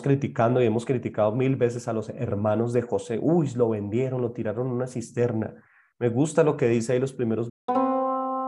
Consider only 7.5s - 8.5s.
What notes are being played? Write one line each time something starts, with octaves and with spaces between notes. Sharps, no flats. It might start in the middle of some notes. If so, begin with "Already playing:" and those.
B3
C4